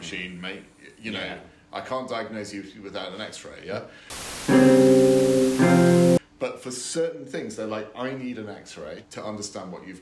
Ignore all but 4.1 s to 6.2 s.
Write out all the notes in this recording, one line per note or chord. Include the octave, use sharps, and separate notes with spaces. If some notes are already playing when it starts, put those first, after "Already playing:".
C#3 G3 C4
C3 F3 C4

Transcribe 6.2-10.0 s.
But for certain things, they're like, I need an x ray to understand what you've